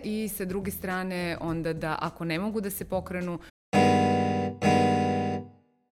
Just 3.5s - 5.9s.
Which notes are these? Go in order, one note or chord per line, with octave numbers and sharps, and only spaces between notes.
G2 D#3 G#3 B3
G2 D#3 G#3 B3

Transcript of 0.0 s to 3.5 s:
i sa druge strane onda da ako ne mogu da se pokrenu,